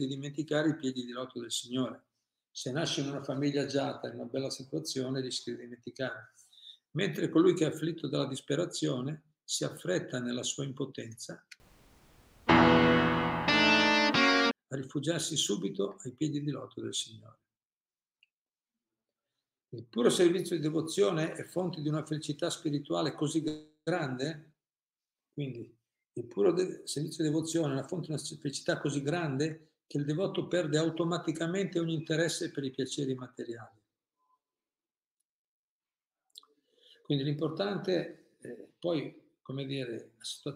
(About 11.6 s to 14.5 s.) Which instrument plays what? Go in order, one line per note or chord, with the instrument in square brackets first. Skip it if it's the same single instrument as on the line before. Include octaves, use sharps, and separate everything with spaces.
[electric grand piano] A#1 E2 E3 [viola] B3 F#4
[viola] A3 D#4 [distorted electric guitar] D4
[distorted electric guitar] A#3 [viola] C#4 F#4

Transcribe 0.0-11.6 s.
di dimenticare i piedi di loto del Signore. Se nasce in una famiglia agiata, in una bella situazione, rischia di dimenticare. Mentre colui che è afflitto dalla disperazione si affretta nella sua impotenza